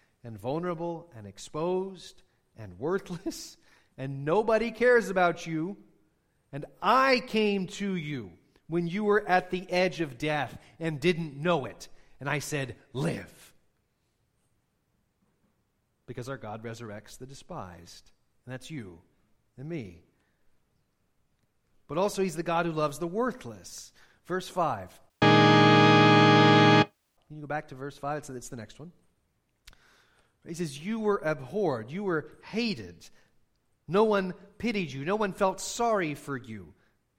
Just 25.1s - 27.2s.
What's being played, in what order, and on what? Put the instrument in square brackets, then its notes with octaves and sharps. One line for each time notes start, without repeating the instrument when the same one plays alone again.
[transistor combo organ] A#2 D#3 G#3 D4 D#4 G#4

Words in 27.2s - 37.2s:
Can you go back to verse 5? It's, it's the next one. He says, You were abhorred, you were hated. No one pitied you, no one felt sorry for you.